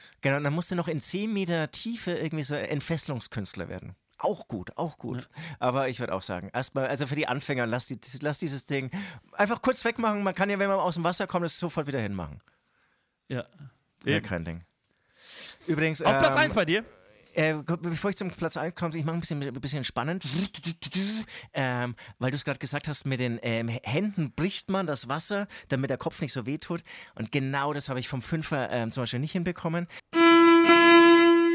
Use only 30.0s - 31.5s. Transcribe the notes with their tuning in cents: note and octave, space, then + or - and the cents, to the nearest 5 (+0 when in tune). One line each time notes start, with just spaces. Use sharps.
E4 +30
E4 +45